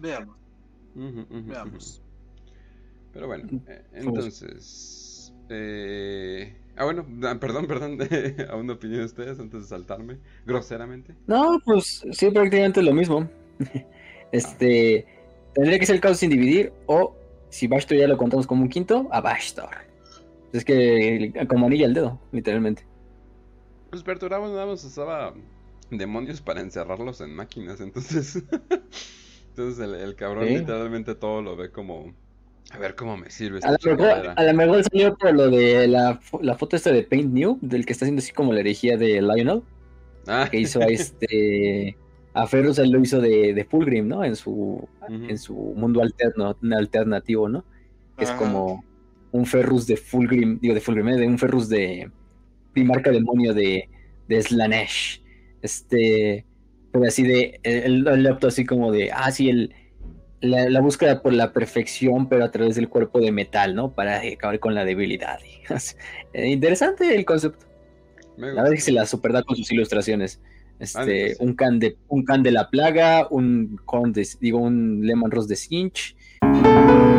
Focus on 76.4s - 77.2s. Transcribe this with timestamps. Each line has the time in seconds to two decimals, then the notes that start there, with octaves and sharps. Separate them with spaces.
76.42 C#2
76.59 B2
76.64 A4
76.76 C#2
76.88 B4
76.94 B2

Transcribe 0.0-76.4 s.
Veamos. Veamos. Pero bueno, eh, entonces. Eh, ah, bueno, ah, perdón, perdón. ¿A una opinión de ustedes antes de saltarme? Groseramente. No, pues sí, prácticamente lo mismo. este. Tendría que ser el caos sin dividir. O si Bastor ya lo contamos como un quinto, a Bastor. Es que como anilla el dedo, literalmente. Pues perturbamos nada más usaba demonios para encerrarlos en máquinas, entonces. entonces el, cabrón literalmente todo lo ve como. A ver cómo me sirve esta a, lo mejor, salió por lo de la, foto esta de Paint New, del que está haciendo así como la herejía de Lionel. Ah. Que hizo a este. A Ferrus él lo hizo de, de Fulgrim, ¿no? En su, en su mundo alterno, alternativo, ¿no? Que es como un Ferrus de Fulgrim, digo de Fulgrim, ¿eh? de un Ferrus de primarca demonio de, de Slanesh. Este, pero así de, el, el, así como de, ah, sí, el, la, búsqueda por la perfección, pero a través del cuerpo de metal, ¿no? Para acabar con la debilidad. Eh, interesante el concepto. La verdad es que se la superda con sus ilustraciones. Este, un can de un can de la plaga, un con de, digo un lemon rose de Sinch,